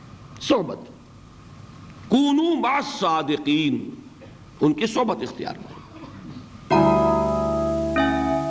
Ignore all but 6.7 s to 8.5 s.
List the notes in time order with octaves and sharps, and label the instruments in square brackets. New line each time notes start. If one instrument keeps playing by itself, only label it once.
[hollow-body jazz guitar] D2 G3 [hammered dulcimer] E4 G#4 [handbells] F#4 F#5 A#5
[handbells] C#4 E5 G#5